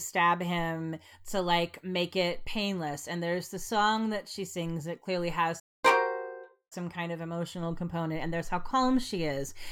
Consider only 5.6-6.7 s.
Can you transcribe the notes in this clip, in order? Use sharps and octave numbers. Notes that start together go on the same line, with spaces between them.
F#4 G4 A#4 C5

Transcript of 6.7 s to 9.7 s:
some kind of emotional component and there's how calm she is